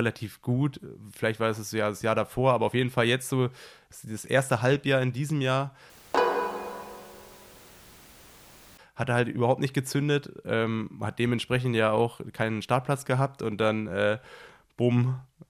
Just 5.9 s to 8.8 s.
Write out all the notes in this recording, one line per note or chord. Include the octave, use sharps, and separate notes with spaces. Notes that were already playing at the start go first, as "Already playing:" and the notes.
F#3 G#3 B4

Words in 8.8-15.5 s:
hat er halt überhaupt nicht gezündet, ähm, hat dementsprechend ja auch keinen Startplatz gehabt und dann, äh, bumm,